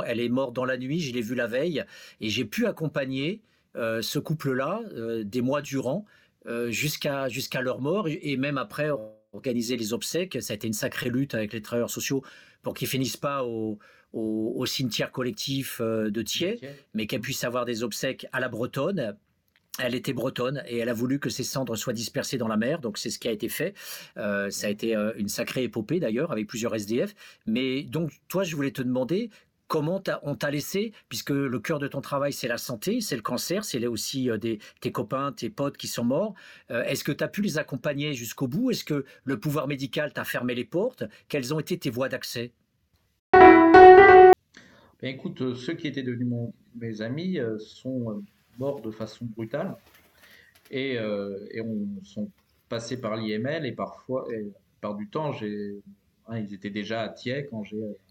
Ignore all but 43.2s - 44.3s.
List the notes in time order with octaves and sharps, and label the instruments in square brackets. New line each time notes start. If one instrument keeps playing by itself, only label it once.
[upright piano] F#4
E4
F#4
G4
F#4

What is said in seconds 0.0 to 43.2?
Elle est morte dans la nuit, je l'ai vue la veille, et j'ai pu accompagner euh, ce couple-là euh, des mois durant jusqu'à jusqu'à leur mort, et même après organiser les obsèques. Ça a été une sacrée lutte avec les travailleurs sociaux pour qu'ils finissent pas au, au, au cimetière collectif de Thiers, mais qu'elles puissent avoir des obsèques à la bretonne elle était bretonne et elle a voulu que ses cendres soient dispersées dans la mer, donc c'est ce qui a été fait. Euh, ça a été euh, une sacrée épopée d'ailleurs avec plusieurs SDF. Mais donc toi, je voulais te demander comment on t'a laissé, puisque le cœur de ton travail c'est la santé, c'est le cancer, c'est aussi euh, des, tes copains, tes potes qui sont morts. Euh, Est-ce que tu as pu les accompagner jusqu'au bout? Est-ce que le pouvoir médical t'a fermé les portes? Quelles ont été tes voies d'accès?